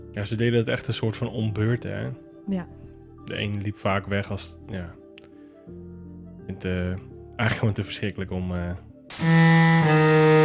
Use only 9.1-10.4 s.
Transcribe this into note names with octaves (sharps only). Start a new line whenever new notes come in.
E3
D#3